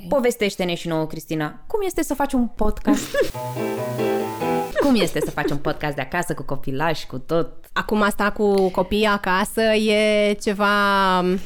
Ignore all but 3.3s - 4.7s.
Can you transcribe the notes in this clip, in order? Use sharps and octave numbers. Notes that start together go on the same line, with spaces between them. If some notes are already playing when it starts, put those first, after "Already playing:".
B2
A3 C4 E4 G4
B2
A3 C4 E4 G4
A2
E3 B3 E4 G4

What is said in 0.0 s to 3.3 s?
povestește-ne și nouă, Cristina, cum este să faci un podcast?